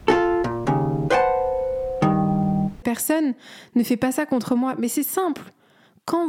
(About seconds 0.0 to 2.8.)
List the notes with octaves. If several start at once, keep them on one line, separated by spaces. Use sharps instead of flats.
F4 F#4 A4
A#2
D#2 C#3
B4 C5 F#5 G5 A5
G2 D#3